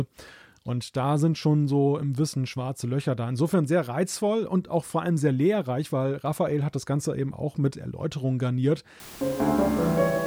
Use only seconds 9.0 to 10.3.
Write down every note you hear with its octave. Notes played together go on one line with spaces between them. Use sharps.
C#3 C5
D2
G3 D5
E3
E3 C#5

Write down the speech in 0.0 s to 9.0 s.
Ja. Und da sind schon so im Wissen schwarze Löcher da. Insofern sehr reizvoll und auch vor allem sehr lehrreich, weil Raphael hat das Ganze eben auch mit Erläuterungen garniert.